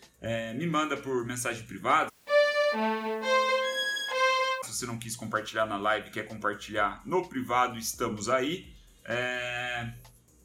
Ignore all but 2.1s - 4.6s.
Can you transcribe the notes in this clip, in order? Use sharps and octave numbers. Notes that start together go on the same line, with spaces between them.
D5
A3
C5
G#6
C5